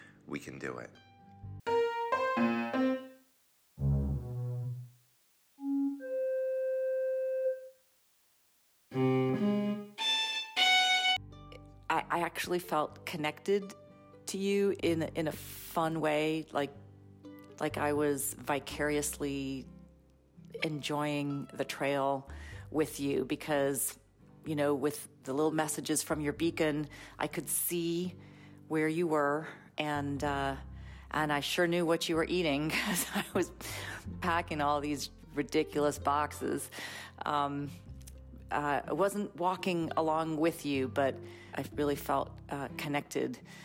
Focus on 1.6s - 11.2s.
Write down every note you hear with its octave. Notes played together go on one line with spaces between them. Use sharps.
A#4
C5
A#2
C4
C#2
B2
C#4
C5
C3
G#3
A5
F#5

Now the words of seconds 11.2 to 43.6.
I, I actually felt connected to you in in a fun way, like like I was vicariously enjoying the trail with you because you know with the little messages from your beacon I could see where you were and uh, and I sure knew what you were eating because I was packing all these ridiculous boxes. Um, uh, I wasn't walking along with you, but I really felt uh, connected